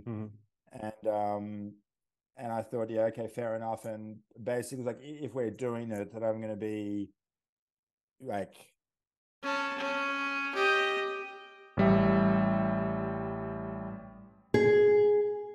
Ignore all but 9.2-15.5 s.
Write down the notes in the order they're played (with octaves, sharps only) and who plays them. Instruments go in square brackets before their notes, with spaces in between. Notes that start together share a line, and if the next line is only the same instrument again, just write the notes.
[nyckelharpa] C#4 A5
C#4
G4 D#5
[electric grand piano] A1 G3 E5
[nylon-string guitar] G#4